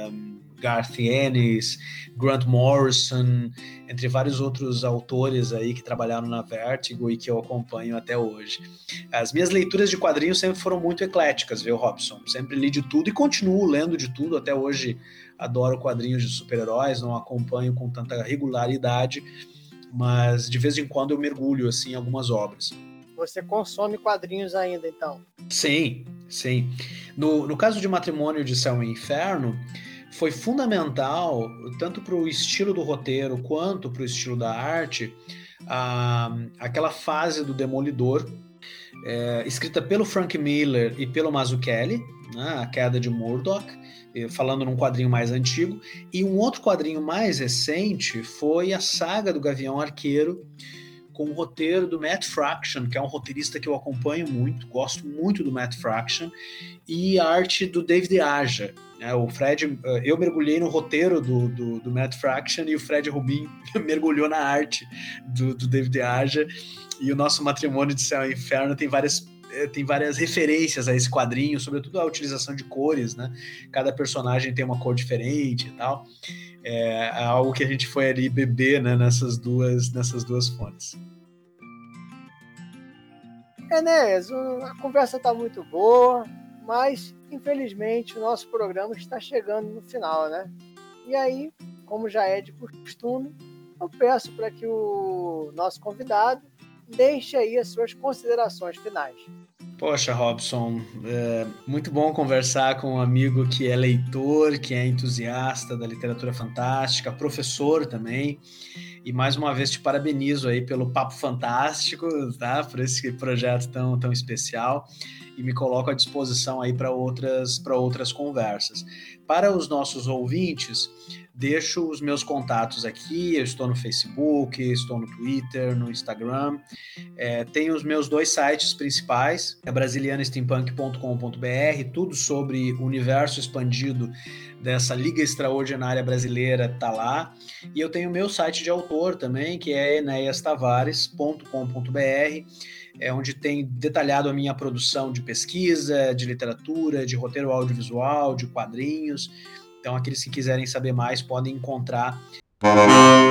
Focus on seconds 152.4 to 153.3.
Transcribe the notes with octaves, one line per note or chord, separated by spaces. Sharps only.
G#2
G#2
C3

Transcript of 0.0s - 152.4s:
Garth Ennis, Grant Morrison, entre vários outros autores aí que trabalharam na Vertigo e que eu acompanho até hoje. As minhas leituras de quadrinhos sempre foram muito ecléticas, viu, Robson? Sempre li de tudo e continuo lendo de tudo até hoje. Adoro quadrinhos de super-heróis, não acompanho com tanta regularidade, mas de vez em quando eu mergulho assim em algumas obras. Você consome quadrinhos ainda, então? Sim, sim. No, no caso de Matrimônio de Céu e Inferno, foi fundamental, tanto para o estilo do roteiro quanto para o estilo da arte, a, aquela fase do Demolidor, é, escrita pelo Frank Miller e pelo Mazzucchelli, né, A Queda de Murdoch, falando num quadrinho mais antigo, e um outro quadrinho mais recente foi a saga do Gavião Arqueiro, com o roteiro do Matt Fraction, que é um roteirista que eu acompanho muito, gosto muito do Matt Fraction, e a arte do David Aja. É, o Fred, eh, eu mergulhei no roteiro do, do, do, Matt Fraction e o Fred Rubin mergulhou na arte do, do David Aja. E o nosso matrimônio de céu e inferno tem várias tem várias referências a esse quadrinho, sobretudo a utilização de cores, né? Cada personagem tem uma cor diferente e tal. É, é algo que a gente foi ali beber né, nessas, duas, nessas duas fontes. Enéas, a conversa está muito boa, mas infelizmente o nosso programa está chegando no final, né? E aí, como já é de costume, eu peço para que o nosso convidado deixe aí as suas considerações finais. Poxa, Robson, é muito bom conversar com um amigo que é leitor, que é entusiasta da literatura fantástica, professor também. E mais uma vez te parabenizo aí pelo papo fantástico, tá? Por esse projeto tão, tão especial e me coloco à disposição aí para outras para outras conversas. Para os nossos ouvintes, deixo os meus contatos aqui. Eu estou no Facebook, estou no Twitter, no Instagram. É, tenho os meus dois sites principais, é brasilianasteampunk.com.br, tudo sobre o universo expandido dessa Liga Extraordinária Brasileira tá lá. E eu tenho meu site de autor também, que é eneastavares.com.br, é onde tem detalhado a minha produção de pesquisa, de literatura, de roteiro audiovisual, de quadrinhos. Então, aqueles que quiserem saber mais podem encontrar